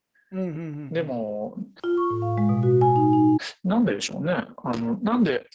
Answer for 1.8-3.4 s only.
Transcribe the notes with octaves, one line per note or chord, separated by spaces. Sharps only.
F4
C#6
A2
F5
G#3
B2
F#4
G#5
D#4
D#4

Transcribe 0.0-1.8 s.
うんうんうん。でも、